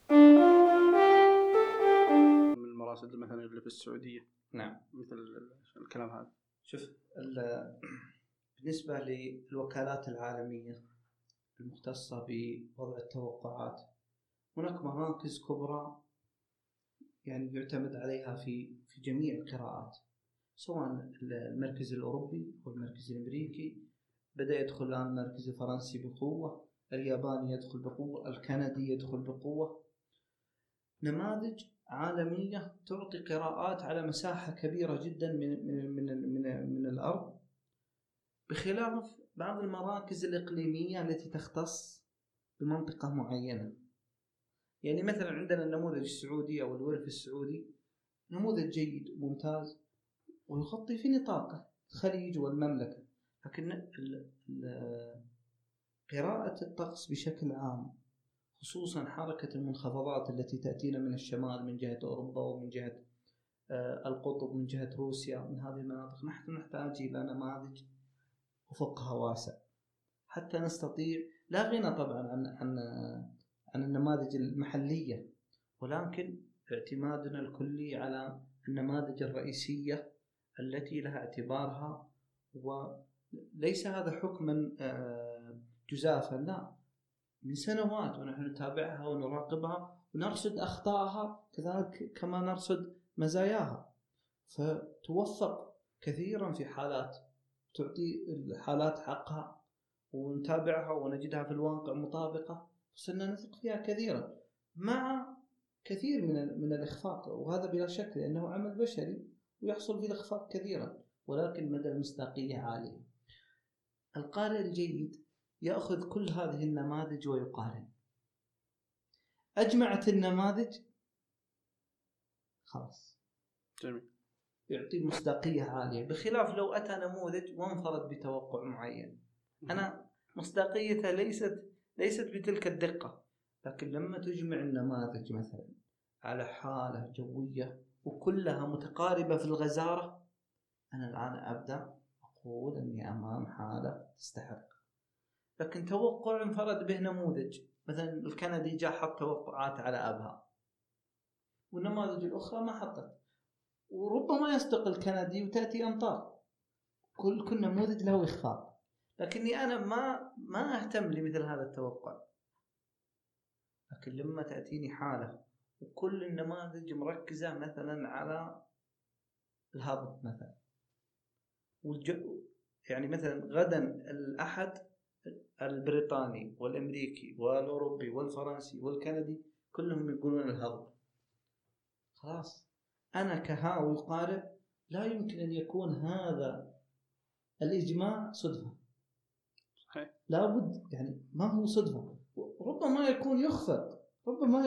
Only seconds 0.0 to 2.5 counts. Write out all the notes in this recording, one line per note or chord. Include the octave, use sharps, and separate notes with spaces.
D4
F4
F4
G4
A4
G4
D4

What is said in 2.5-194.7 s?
من المراصد مثلا اللي في السعودية. نعم. مثل ال- الكلام هذا. شوف ال- بالنسبة للوكالات العالمية المختصة بوضع التوقعات هناك مراكز كبرى يعني يعتمد عليها في في جميع القراءات. سواء المركز الأوروبي والمركز الأمريكي. بدأ يدخل الآن المركز الفرنسي بقوة الياباني يدخل بقوة الكندي يدخل بقوة. نماذج عالمية تعطي قراءات على مساحة كبيرة جدا من من من من, من الأرض. بخلاف بعض المراكز الإقليمية التي تختص بمنطقة معينة. يعني مثلا عندنا النموذج السعودي أو الورف السعودي. نموذج جيد وممتاز ويغطي في نطاقه الخليج والمملكة. لكن قراءة الطقس بشكل عام خصوصا حركة المنخفضات التي تأتينا من الشمال من جهة أوروبا ومن جهة آه، القطب من جهة روسيا من هذه المناطق نحن نحتاج إلى نماذج أفقها واسع. حتى نستطيع لا غنى طبعا عن عن عن النماذج المحلية ولكن اعتمادنا الكلي على النماذج الرئيسية التي لها اعتبارها وليس هذا حكما آه، جزافا لا. من سنوات ونحن نتابعها ونراقبها ونرصد أخطائها كذلك كما نرصد مزاياها. فتوفق كثيرا في حالات تعطي الحالات حقها ونتابعها ونجدها في الواقع مطابقة صرنا نثق فيها كثيرا. مع كثير من من الإخفاق وهذا بلا شك لأنه عمل بشري ويحصل فيه الإخفاق كثيرا ولكن مدى المصداقية عالية. القارئ الجيد يأخذ كل هذه النماذج ويقارن. أجمعت النماذج؟ خلاص. جميل. يعطي مصداقية عالية. بخلاف لو أتى نموذج وانفرد بتوقع معين. أنا مصداقيته ليست ليست بتلك الدقة. لكن لما تجمع النماذج مثلا على حالة جوية وكلها متقاربة في الغزارة. أنا الآن أبدأ أقول أني أمام حالة تستحق. لكن توقع انفرد به نموذج. مثلا الكندي جاء حط توقعات على أبها. والنماذج الأخرى ما حطت. وربما يصدق الكندي وتأتي أمطار. كل كل نموذج له إخفاق. لكني أنا ما ما أهتم لمثل هذا التوقع. لكن لما تأتيني حالة وكل النماذج مركزة مثلا على الهضم مثلا. والج... يعني مثلا غدا الأحد البريطاني والأمريكي والأوروبي والفرنسي والكندي كلهم يقولون الهضم. خلاص. أنا كهاوي قارئ لا يمكن أن يكون هذا الإجماع صدفة. صحيح. لابد يعني ما هو صدفة. ربما يكون يخفق. ربما